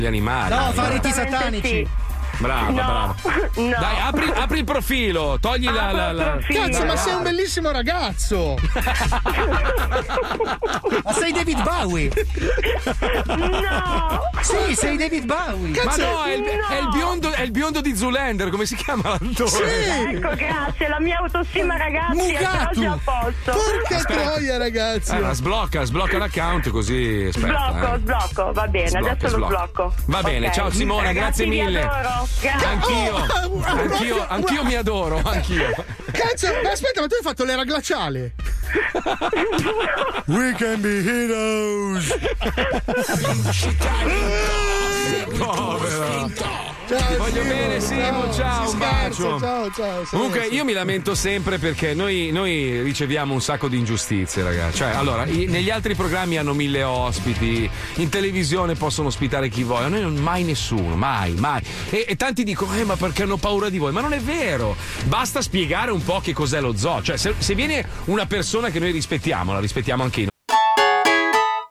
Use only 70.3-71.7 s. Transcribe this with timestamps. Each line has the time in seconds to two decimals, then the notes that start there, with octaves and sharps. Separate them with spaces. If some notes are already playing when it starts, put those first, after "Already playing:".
70.49 B4 E5 A5 C#6
70.77 G#4 C#5 F#5 A5
71.05 E4 G#4 C#5 G#5
71.33 A4 E5 B5 D#6